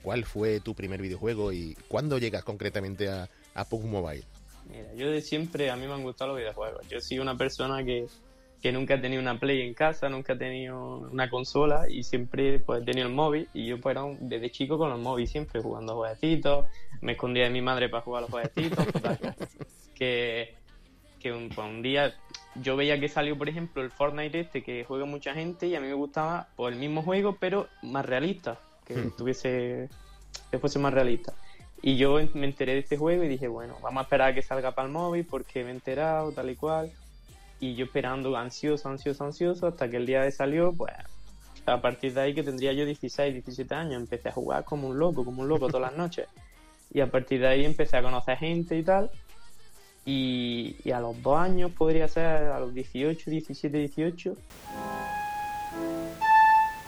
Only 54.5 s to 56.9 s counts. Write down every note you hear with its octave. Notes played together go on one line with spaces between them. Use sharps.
G#2 E3 G3 C4 E4 G#5
E3 A3 C4 E4
A5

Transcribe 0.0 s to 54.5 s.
¿Cuál fue tu primer videojuego y cuándo llegas concretamente a, a PUBG Mobile? Mira, yo de siempre, a mí me han gustado los videojuegos. Yo soy una persona que, que nunca he tenido una Play en casa, nunca he tenido una consola y siempre pues he tenido el móvil y yo pues era un- desde chico con los móviles siempre jugando jueguecitos, me escondía de mi madre para jugar a los jueguecitos, que, que un, pues, un día yo veía que salió por ejemplo el Fortnite este que juega mucha gente y a mí me gustaba pues el mismo juego pero más realista, que tuviese, que fuese más realista. Y yo me enteré de este juego y dije, bueno, vamos a esperar a que salga para el móvil porque me he enterado, tal y cual. Y yo esperando, ansioso, ansioso, ansioso, hasta que el día de salió, pues a partir de ahí que tendría yo 16, 17 años, empecé a jugar como un loco, como un loco todas las noches. Y a partir de ahí empecé a conocer gente y tal. Y, y a los dos años, podría ser, a los 18, 17, 18,